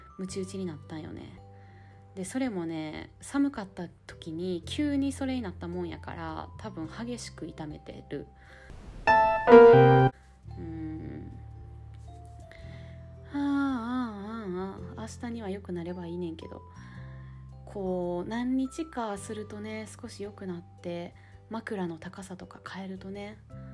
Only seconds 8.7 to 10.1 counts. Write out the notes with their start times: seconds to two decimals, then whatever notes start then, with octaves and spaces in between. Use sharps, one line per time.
9.07 E5 A5
9.47 A#3 B3 A#4 F5
9.73 C3 G4 G5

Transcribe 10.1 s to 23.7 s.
うん。ああああああ明日には良くなればいいねんけど。こう何日かするとね少し良くなって枕の高さとか変えるとね